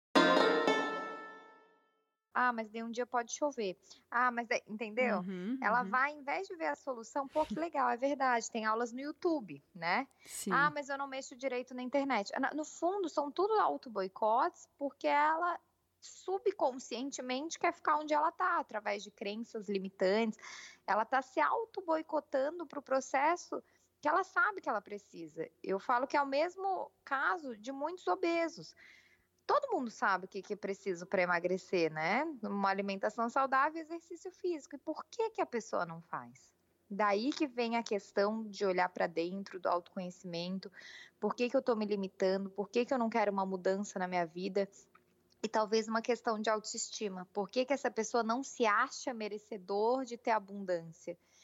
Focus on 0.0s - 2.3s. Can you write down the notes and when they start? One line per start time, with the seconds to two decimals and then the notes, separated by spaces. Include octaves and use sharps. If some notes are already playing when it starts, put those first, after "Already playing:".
0.15 F3 D#4 F4 C5
0.37 A4 A#4
0.67 A4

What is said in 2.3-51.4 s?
Ah, mas daí um dia pode chover. Ah, mas daí, entendeu? Uhum, Ela uhum. vai, em vez de ver a solução, pô, que legal, é verdade, tem aulas no YouTube, né? Sim. Ah, mas eu não mexo direito na internet. No fundo, são tudo auto-boicotes, porque ela subconscientemente quer ficar onde ela está, através de crenças limitantes. Ela está se auto-boicotando para o processo que ela sabe que ela precisa. Eu falo que é o mesmo caso de muitos obesos. Todo mundo sabe o que é preciso para emagrecer, né? Uma alimentação saudável e exercício físico. E por que, que a pessoa não faz? Daí que vem a questão de olhar para dentro do autoconhecimento. Por que, que eu estou me limitando? Por que, que eu não quero uma mudança na minha vida? E talvez uma questão de autoestima. Por que, que essa pessoa não se acha merecedor de ter abundância?